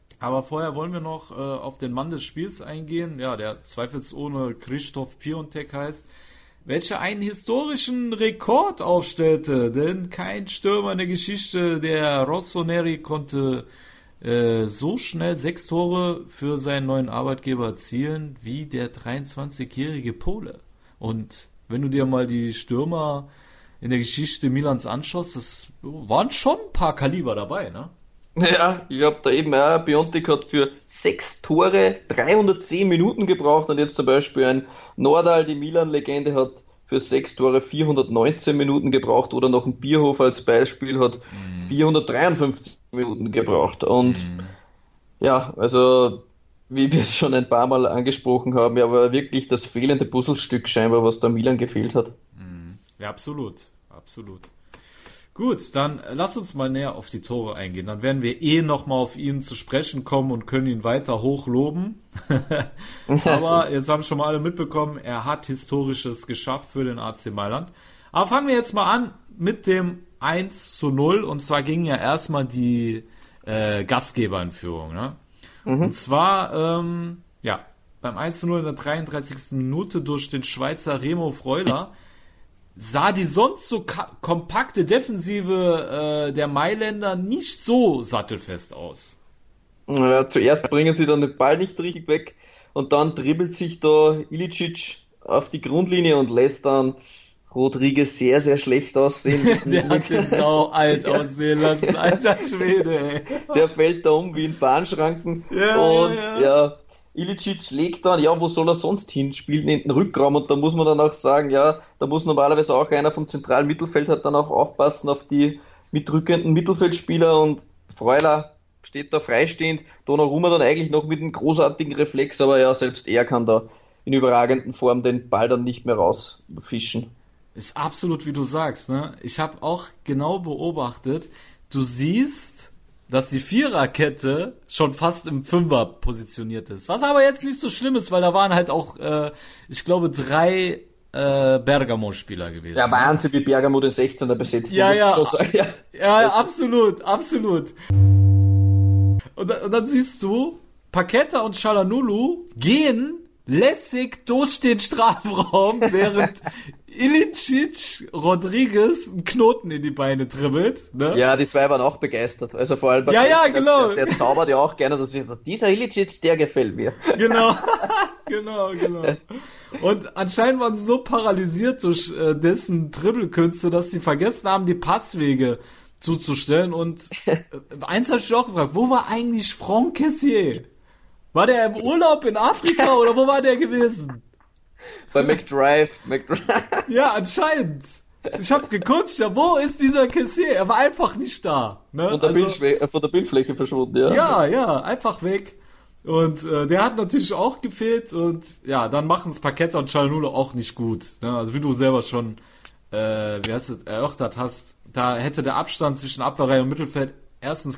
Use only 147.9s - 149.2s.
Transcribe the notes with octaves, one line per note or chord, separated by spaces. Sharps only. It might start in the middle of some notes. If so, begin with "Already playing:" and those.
Already playing: G2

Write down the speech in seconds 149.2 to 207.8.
Und, und dann siehst du, Paketa und Shalanulu gehen lässig durch den Strafraum, während Ilicic Rodriguez einen Knoten in die Beine dribbelt. Ne? Ja, die zwei waren auch begeistert. Also vor allem bei ja, ja, genau. Der, der, zaubert ja auch gerne, dass ich dieser Ilicic, der gefällt mir. Genau, genau, genau. Und anscheinend waren sie so paralysiert durch äh, dessen Dribbelkünste, dass sie vergessen haben, die Passwege zuzustellen. Und äh, eins habe ich auch gefragt, wo war eigentlich Franck Cassier? War der im Urlaub in Afrika oder wo war der gewesen? Bei McDrive. McDrive. Ja, anscheinend. Ich habe geguckt, ja, wo ist dieser Cassier? Er war einfach nicht da. Ne? Von, der also, äh, von der Bildfläche verschwunden, ja. Ja, ja, einfach weg. Und äh, der hat natürlich auch gefehlt und ja, dann machen es Paketta und Chalnulo auch nicht gut. Ne? Also wie du selber schon äh, wie heißt es, erörtert hast, da hätte der Abstand zwischen Abwehrreihe und Mittelfeld erstens